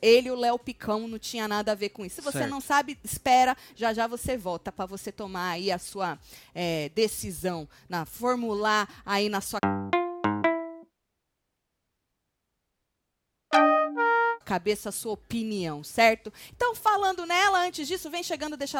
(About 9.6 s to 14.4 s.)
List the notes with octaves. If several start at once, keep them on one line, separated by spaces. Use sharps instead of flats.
G2
F4
G#2
E4
D4 D#5 G5
A#4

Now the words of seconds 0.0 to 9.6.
Ele e o Léo Picão não tinha nada a ver com isso. Se você Certo. não sabe, espera. Já já você volta pra você tomar aí a sua é, decisão, na formular aí na sua